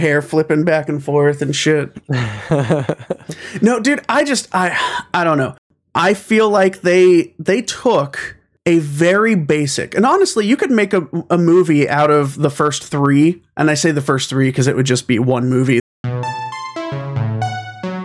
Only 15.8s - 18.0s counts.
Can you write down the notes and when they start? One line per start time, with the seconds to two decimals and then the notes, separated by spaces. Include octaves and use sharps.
16.04 B2
16.23 A5
16.52 C6
16.76 E4
16.92 C#3
17.16 A2
17.42 F#5
17.83 F#3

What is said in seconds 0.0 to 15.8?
hair flipping back and forth and shit. No, dude, I just I I don't know. I feel like they they took a very basic and honestly, you could make a, a movie out of the first three, and I say the first three because it would just be one movie